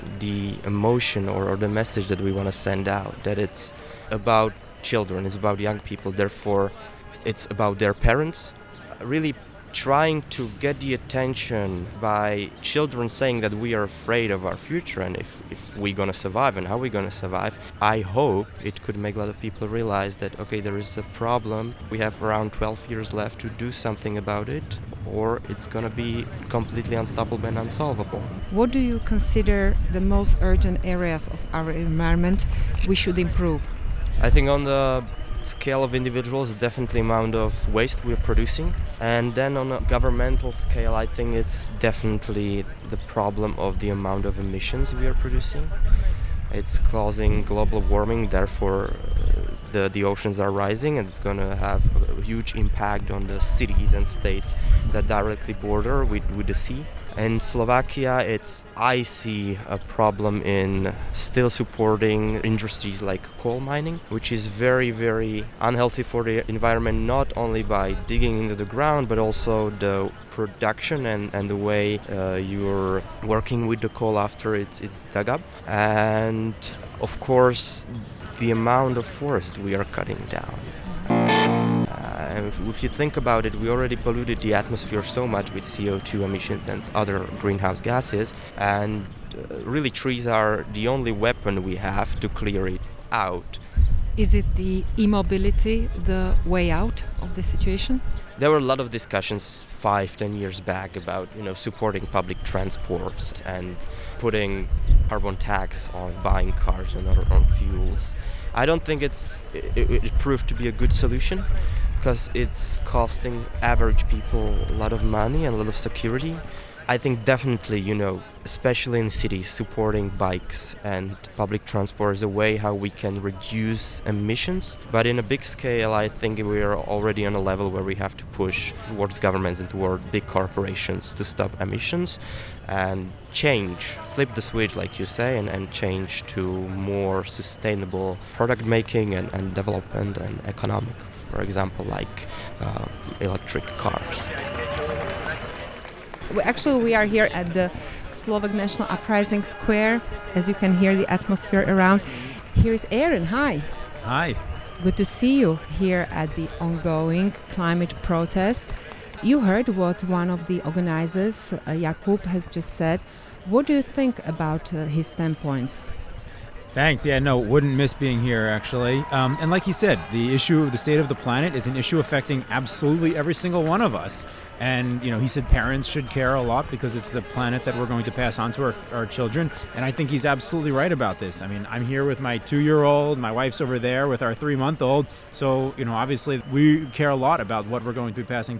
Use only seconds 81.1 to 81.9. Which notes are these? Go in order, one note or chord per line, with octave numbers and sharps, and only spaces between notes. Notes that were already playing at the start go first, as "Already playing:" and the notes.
Already playing: A#2 F3
A4